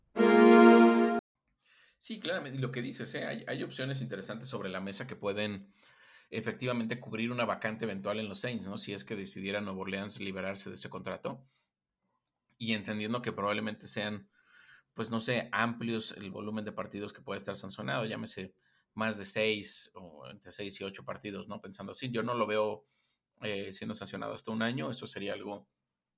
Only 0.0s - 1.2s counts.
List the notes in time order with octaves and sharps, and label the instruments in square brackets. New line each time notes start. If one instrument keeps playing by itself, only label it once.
[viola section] G#3 A#3 F4 A#4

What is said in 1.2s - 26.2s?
Sí, claramente, y lo que dices, ¿eh? hay, hay, opciones interesantes sobre la mesa que pueden efectivamente cubrir una vacante eventual en los Saints, ¿no? Si es que decidiera Nuevo Orleans liberarse de ese contrato. Y entendiendo que probablemente sean, pues no sé, amplios el volumen de partidos que puede estar sancionado, llámese más de seis o entre seis y ocho partidos, ¿no? Pensando así, yo no lo veo eh, siendo sancionado hasta un año, eso sería algo